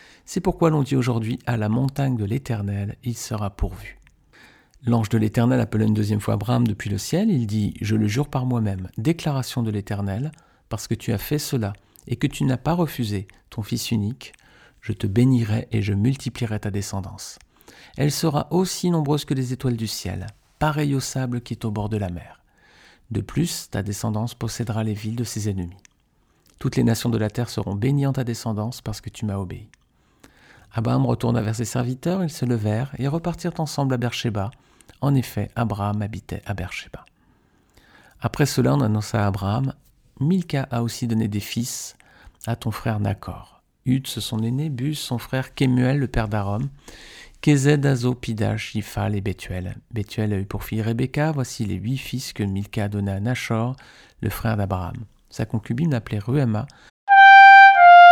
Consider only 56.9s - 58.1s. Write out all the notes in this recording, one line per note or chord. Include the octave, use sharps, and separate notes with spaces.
G5
F5